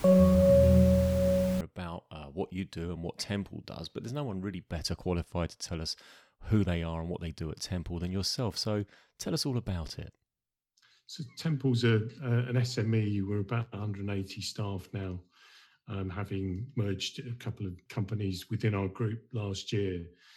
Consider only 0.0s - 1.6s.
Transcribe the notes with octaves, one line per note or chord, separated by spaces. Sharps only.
F#3 C#5
E2
E2
B2
F#3